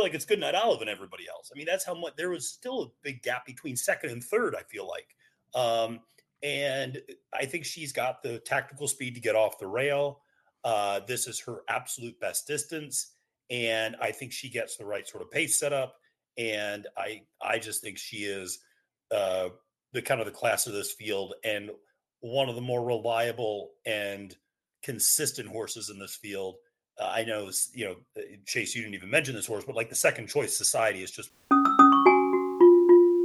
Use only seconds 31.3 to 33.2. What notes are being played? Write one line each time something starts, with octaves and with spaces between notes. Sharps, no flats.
C#4 D#6
E6
C#4 D#6
C#6
F#4 G#5
F#4
F4
F4